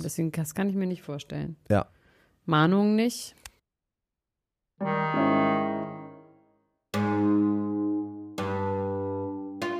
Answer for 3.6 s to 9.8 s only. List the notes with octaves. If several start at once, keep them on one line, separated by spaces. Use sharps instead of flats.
D#3 G3
G#2 C#4 E4
G#2
G2
F4